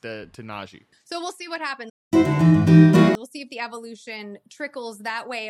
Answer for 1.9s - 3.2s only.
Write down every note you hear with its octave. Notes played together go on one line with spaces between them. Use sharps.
E4 F#4 C5
D3
E3 D#4
G#2
E3 D#4 G4
G3 A#3 E4 F#4 G#4 F5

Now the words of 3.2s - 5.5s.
We'll see if the evolution trickles that way.